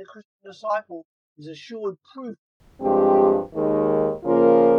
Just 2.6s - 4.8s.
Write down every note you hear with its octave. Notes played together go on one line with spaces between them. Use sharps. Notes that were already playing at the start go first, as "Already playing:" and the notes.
G2 F3 G#3 C4 G4
D#2 D#3 G#3
C#3 F3 A#3 F4 A#4